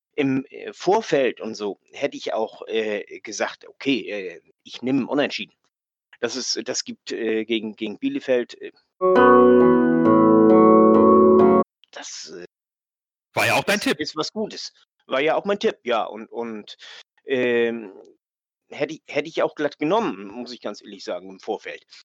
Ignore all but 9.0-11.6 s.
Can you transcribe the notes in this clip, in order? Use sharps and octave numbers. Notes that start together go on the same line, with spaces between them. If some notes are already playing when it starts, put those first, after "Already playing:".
Already playing: F#3
F#2 B3
E3
A2
F#3
F#2
C#3 F#3